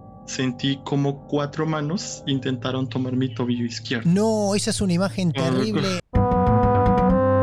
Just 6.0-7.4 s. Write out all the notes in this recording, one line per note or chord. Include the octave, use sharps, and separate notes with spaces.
G2 B3
F#2
A2
G#2
G2
G2
F#2
G2 C4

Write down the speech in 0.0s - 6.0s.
sentí como cuatro manos intentaron tomar mi tobillo izquierdo. No, esa es una imagen terrible,